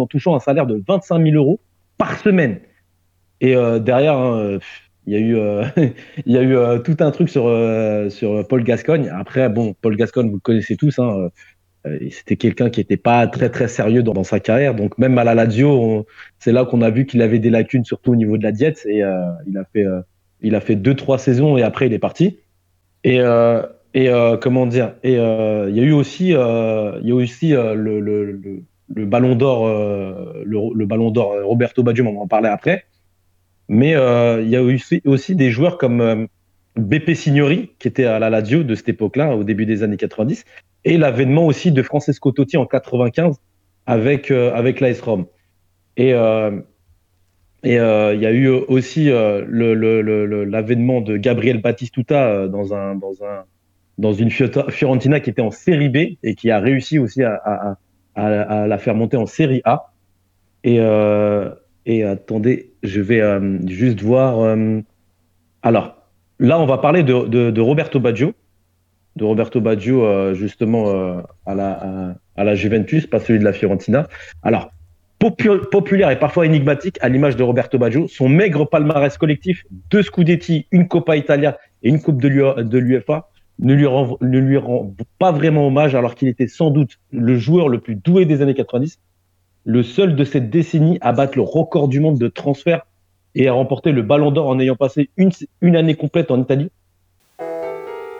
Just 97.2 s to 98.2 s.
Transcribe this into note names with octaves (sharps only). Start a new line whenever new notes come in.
E3 F#4 G#4
G4 A4
G#4 A#4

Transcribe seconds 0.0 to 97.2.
en touchant un salaire de 25 000 euros par semaine. Et euh, derrière, hein, il y a eu, euh, euh, tout un truc sur, Paul Gascogne. Après, bon, Paul Gascogne, vous le connaissez tous. Hein, c'était quelqu'un qui n'était pas très très sérieux dans, sa carrière. Donc même à la Lazio, c'est là qu'on a vu qu'il avait des lacunes, surtout au niveau de la diète. Et euh, il a fait euh, il a fait deux trois saisons et après il est parti. Et et comment dire? Et il y a eu aussi il y a aussi le, le, ballon d'or le, ballon d'or Roberto Baggio, on va en parler après. Mais il y a eu aussi, des joueurs comme Beppe Signori qui était à la Lazio de cette époque-là, au début des années 90, et l'avènement aussi de Francesco Totti en 95 avec euh, avec l'AS Rome. Et euh, et euh, il y a eu aussi euh, l'avènement de Gabriel Battistuta dans un dans un dans une Fiorentina qui était en Série B et qui a réussi aussi à, à, à, à la faire monter en Série A. Et et attendez, je vais juste voir. alors là, on va parler de, de, de Roberto Baggio de Roberto Baggio euh, justement euh, à, la, Juventus, pas celui de la Fiorentina. Alors, populaire et parfois énigmatique à l'image de Roberto Baggio, son maigre palmarès collectif, deux Scudetti, une Coppa Italia et une Coupe de l'UEFA ne lui, rend, pas vraiment hommage alors qu'il était sans doute le joueur le plus doué des années 90, le seul de cette décennie à battre le record du monde de transfert et à remporter le Ballon d'Or en ayant passé une, une année complète en Italie